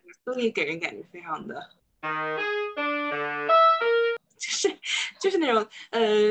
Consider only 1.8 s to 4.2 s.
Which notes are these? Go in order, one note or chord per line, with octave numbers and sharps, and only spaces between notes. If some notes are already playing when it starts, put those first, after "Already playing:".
D#3
G#4
D4
D3
E5
A#4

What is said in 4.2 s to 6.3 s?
就是就是那种呃